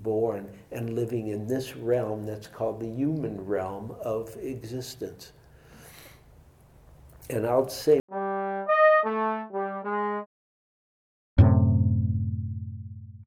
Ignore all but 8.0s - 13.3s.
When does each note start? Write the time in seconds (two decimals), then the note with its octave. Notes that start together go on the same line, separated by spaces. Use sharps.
8.11 G3
8.68 D#5
9.03 A3
9.53 G3
9.83 G#3
11.38 F#2 A2 C3